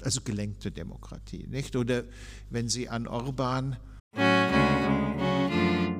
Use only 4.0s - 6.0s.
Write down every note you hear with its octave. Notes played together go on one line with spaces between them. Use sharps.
A2 F#3 C#4 F#4
D2 C#3 G#3 C#4 F#4
D2 C#3 G#3
C#3 F#3 C#4 F#4
F#2 F3 A3 D4 F4